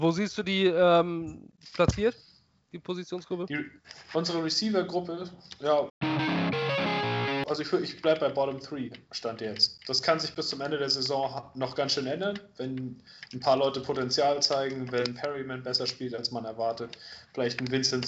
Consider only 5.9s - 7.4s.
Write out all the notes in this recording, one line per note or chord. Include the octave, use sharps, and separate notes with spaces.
C#3 D#4
D#4
F3 G#3 C#4
C#3 A#4
C#5
F3 G#3 C#4
G#4
A#2
C#4